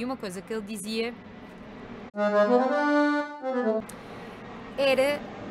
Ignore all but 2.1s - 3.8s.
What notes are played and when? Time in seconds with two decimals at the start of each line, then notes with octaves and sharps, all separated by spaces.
2.16 G#3
2.32 G#3
2.48 B3
2.58 C4
2.69 D4
3.43 C4
3.53 B3
3.63 A3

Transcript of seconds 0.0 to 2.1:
E uma coisa que ele dizia